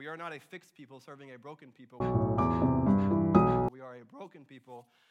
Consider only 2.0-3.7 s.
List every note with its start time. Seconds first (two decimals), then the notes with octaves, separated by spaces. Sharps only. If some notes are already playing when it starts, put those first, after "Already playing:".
Already playing: B1 C#6
2.14 A2
2.37 E2 D6
2.62 C3
2.86 G2
3.11 E3
3.35 B1 D#6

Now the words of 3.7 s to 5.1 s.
We are a broken people